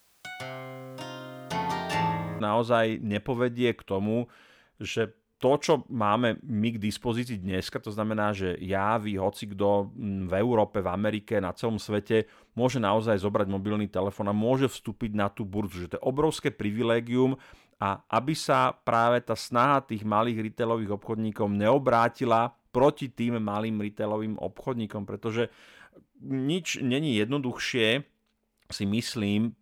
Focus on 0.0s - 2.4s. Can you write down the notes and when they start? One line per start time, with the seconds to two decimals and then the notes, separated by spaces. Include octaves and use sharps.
0.25 F#5
0.40 C3
0.98 D#4 F4
1.50 F2 C#3 A3 B3
1.69 D#4 G4 A#4
1.89 E2 G#2 G#3 D5 A5 A#5